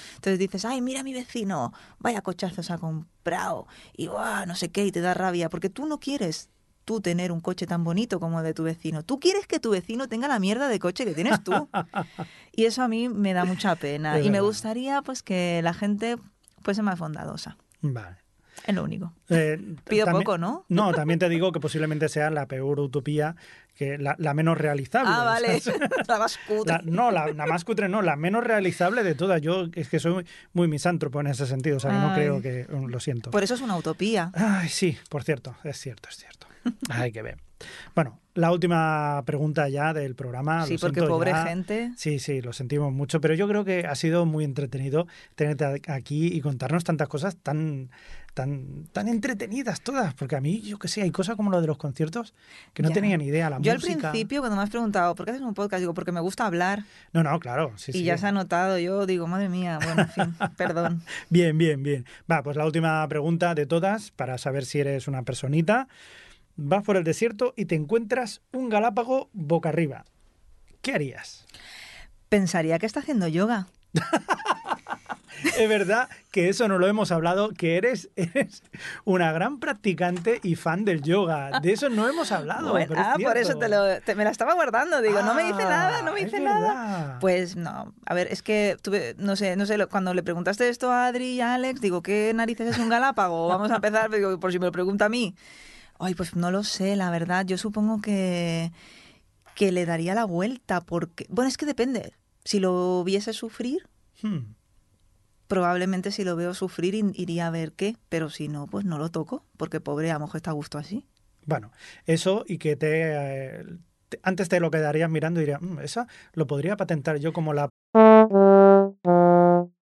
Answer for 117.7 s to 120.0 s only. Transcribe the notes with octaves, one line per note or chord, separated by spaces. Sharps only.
A3
G3
F3